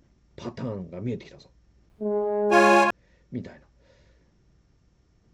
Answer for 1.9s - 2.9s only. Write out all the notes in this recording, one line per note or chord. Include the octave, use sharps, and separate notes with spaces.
G#3
F4 C#5 G#5